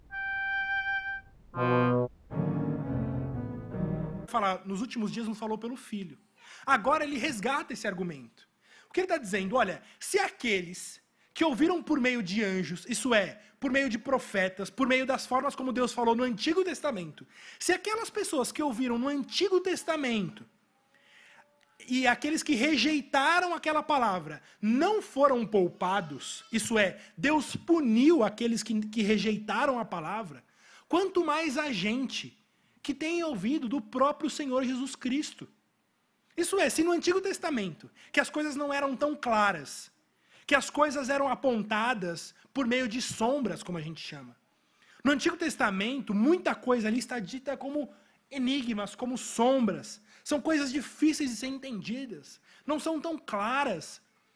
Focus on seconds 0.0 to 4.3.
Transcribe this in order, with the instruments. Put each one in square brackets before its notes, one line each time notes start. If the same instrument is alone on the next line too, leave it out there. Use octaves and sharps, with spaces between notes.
[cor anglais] G5
[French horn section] B2 [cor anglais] F3
[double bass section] A2 D3 D#3 F#3 A#3 C#4
A#1 F2 C3 A3 B3 C#4
A1 B3
A#1 D#3 F#3 G3